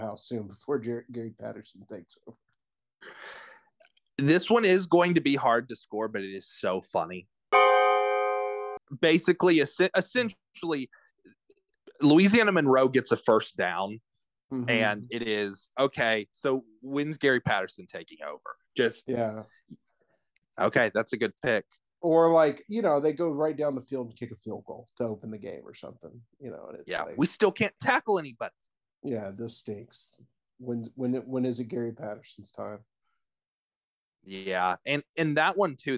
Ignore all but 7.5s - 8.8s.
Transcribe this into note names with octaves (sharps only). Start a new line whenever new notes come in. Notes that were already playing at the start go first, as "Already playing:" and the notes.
G#4 C5 F#5 G5 C6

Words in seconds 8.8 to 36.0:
Basically, essentially, Louisiana Monroe gets a first down, mm-hmm. and it is okay. So when's Gary Patterson taking over? Just yeah. Okay, that's a good pick. Or like you know they go right down the field and kick a field goal to open the game or something. You know, and yeah, like, we still can't tackle anybody. Yeah, this stinks. When when when is it Gary Patterson's time? Yeah, and and that one too.